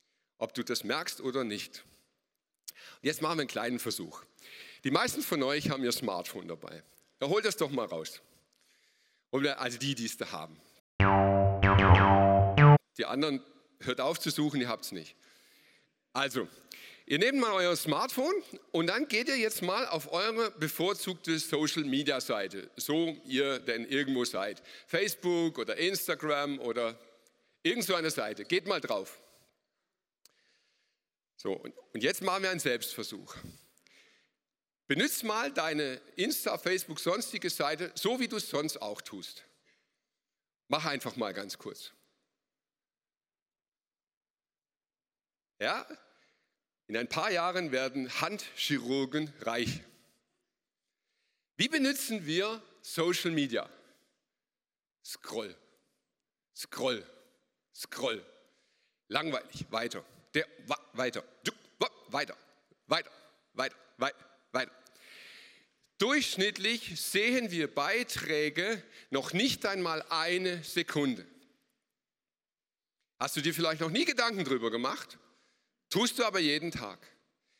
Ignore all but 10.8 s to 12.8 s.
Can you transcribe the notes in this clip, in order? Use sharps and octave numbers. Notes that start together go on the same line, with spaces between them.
G2
G2
G2
F2
G2
D3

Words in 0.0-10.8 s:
ob du das merkst oder nicht. Jetzt machen wir einen kleinen Versuch. Die meisten von euch haben ihr Smartphone dabei. Ja, holt das doch mal raus. Also die, die es da haben.